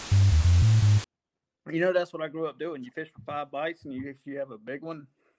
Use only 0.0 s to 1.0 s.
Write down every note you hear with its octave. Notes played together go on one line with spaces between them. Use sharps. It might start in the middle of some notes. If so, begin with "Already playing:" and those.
G2
D#2
F2
A2
G#2